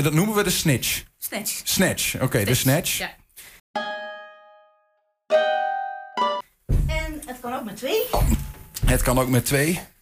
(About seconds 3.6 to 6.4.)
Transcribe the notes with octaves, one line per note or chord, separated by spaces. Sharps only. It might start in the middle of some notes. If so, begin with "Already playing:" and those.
D#5 G#5
D5 D#5 F#5 G5
D5 B5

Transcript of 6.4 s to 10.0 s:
En het kan ook met twee. Het kan ook met twee.